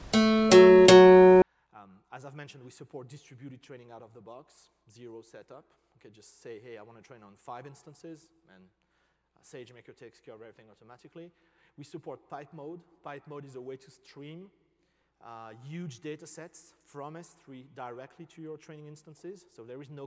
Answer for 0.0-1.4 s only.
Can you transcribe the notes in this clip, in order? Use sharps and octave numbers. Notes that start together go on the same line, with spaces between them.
A3
F#3
F#3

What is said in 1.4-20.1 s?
Um, as I've mentioned, we support distributed training out of the box, zero setup. Okay, just say, hey, I want to train on five instances, and SageMaker takes care of everything automatically. We support pipe mode. Pipe mode is a way to stream uh, huge data sets from S3 directly to your training instances, so there is no